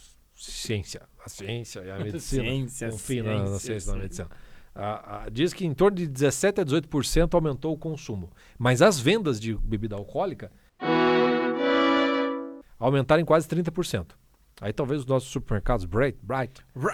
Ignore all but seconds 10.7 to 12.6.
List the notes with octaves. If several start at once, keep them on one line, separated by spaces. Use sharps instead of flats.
E3 B3 F#4
C#4 E4 B4 D5